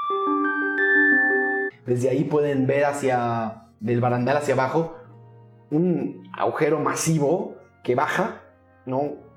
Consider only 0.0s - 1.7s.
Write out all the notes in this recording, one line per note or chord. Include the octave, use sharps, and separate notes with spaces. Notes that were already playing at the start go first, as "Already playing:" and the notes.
Already playing: D6
G4
D4
D4 G6
G4
G4 A6
D4
C4
G4
G4